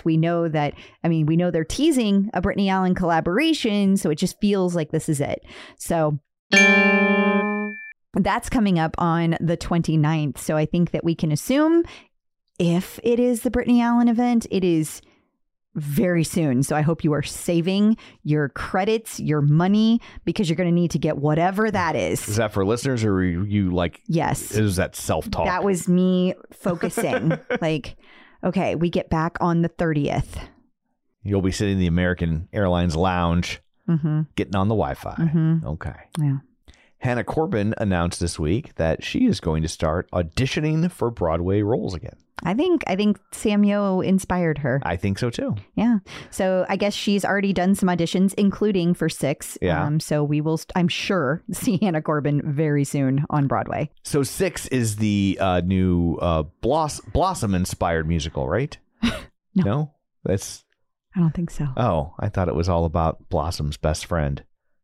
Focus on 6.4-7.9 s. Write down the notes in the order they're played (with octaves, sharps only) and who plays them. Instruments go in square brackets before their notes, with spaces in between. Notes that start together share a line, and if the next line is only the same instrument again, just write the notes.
[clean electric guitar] G3 [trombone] G#3 [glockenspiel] A6 D7